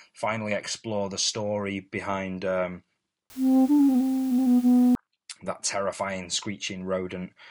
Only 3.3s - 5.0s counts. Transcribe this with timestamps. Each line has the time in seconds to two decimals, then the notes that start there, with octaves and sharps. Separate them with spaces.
3.36 C4
3.68 D4
3.79 C#4
3.88 C4
3.94 B3
3.99 C4
4.30 B3
4.38 C4
4.46 B3
4.62 B3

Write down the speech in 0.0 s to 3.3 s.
finally explore the story behind um,